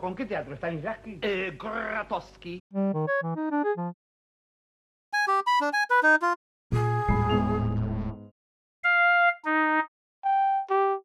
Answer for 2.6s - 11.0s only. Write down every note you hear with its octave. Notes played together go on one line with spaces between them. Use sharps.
G3
D#3
C#5
E3
D#4
D4
G#4
F3
G#5
G4
B5
D4
G#5
B4
D#4
F4
A#2 G#4
D#1 A2 G#3 B5 C7
G#2 B3 F7
F5
D#4
G5
G4